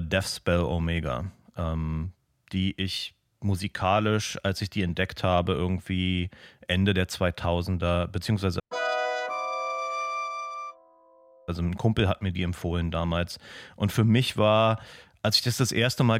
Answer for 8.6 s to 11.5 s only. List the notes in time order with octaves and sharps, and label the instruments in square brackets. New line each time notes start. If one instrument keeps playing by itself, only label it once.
[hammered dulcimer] E4 D#5 F#5 [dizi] B4
[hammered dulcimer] C5 [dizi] D6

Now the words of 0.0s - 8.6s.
Death Spell Omega, ähm, die ich musikalisch, als ich die entdeckt habe, irgendwie Ende der 2000er, beziehungsweise